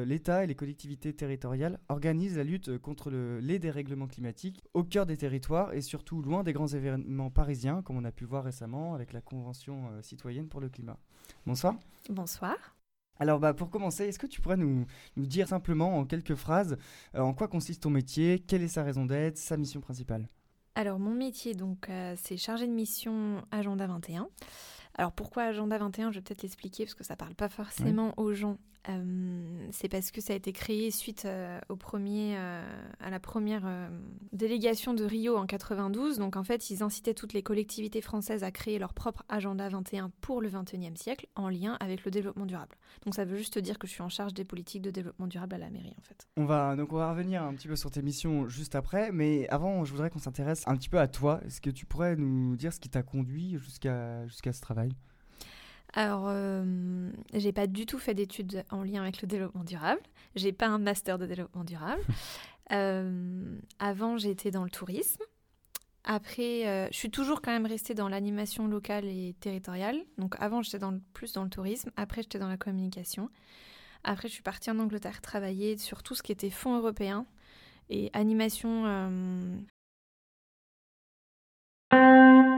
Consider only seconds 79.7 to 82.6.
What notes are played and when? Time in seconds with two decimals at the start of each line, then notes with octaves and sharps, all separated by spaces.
81.92 C4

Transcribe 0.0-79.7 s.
l'État et les collectivités territoriales organisent la lutte contre les dérèglements climatiques au cœur des territoires et surtout loin des grands événements parisiens comme on a pu voir récemment avec la Convention euh, citoyenne pour le climat. Bonsoir. Bonsoir. Alors bah, pour commencer, est-ce que tu pourrais nous, dire simplement en quelques phrases en quoi consiste ton métier, quelle est sa raison d'être, sa mission principale? Alors mon métier, donc, euh, c'est chargé de mission Agenda 21. Alors pourquoi Agenda 21 Je vais peut-être l'expliquer parce que ça parle pas forcément aux gens euh, c'est parce que ça a été créé suite euh, au premier, euh, à la première délégation de Rio en 92. Donc en fait, ils incitaient toutes les collectivités françaises à créer leur propre agenda 21 pour le 21e siècle en lien avec le développement durable. Donc ça veut juste dire que je suis en charge des politiques de développement durable à la mairie en fait. On va donc on va revenir un petit peu sur tes missions juste après, mais avant, je voudrais qu'on s'intéresse un petit peu à toi. Est-ce que tu pourrais nous dire ce qui t'a conduit jusqu'à jusqu'à ce travail? Alors, euh, j'ai pas du tout fait d'études en lien avec le développement durable. J'ai pas un master de développement durable. Euh, avant, j'étais dans le tourisme. Après, euh, je suis toujours quand même restée dans l'animation locale et territoriale. Donc, avant, j'étais dans plus dans le tourisme. Après, j'étais dans la communication. Après, je suis partie en Angleterre travailler sur tout ce qui était fonds européens et animation euh,